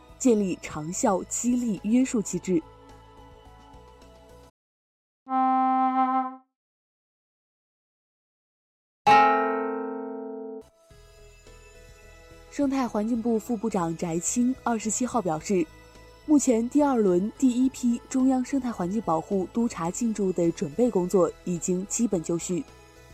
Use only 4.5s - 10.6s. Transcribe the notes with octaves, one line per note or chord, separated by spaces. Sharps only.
C4
A3 C4 A#4 G#5